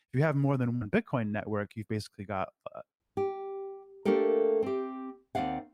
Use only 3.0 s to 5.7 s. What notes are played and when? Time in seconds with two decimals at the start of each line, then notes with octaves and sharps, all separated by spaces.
3.17 G4
4.05 A3 A#3 D4 G4 A4 A#4
4.63 C4 G4
5.35 D#2 F#3 C4 D5 F5 F#5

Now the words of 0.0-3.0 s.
If you have more than one Bitcoin network, you've basically got a,